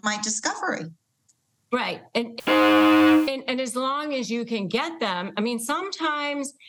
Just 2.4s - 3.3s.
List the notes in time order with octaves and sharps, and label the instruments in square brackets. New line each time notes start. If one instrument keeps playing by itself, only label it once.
[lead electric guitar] D#4 C5